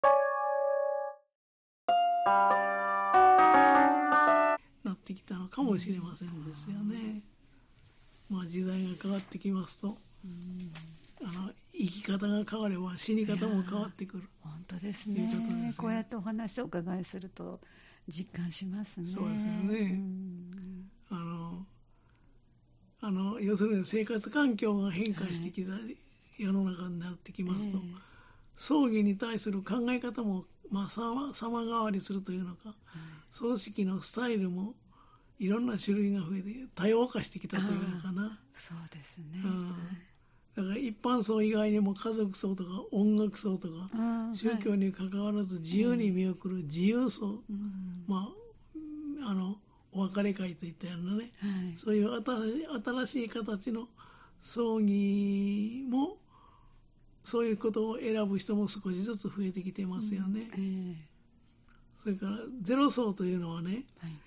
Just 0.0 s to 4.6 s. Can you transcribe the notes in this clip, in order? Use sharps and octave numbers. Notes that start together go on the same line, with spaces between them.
C#5 D5 G#5
F5
G3
D5
F#4
D#4
C#4
D4
D4
E5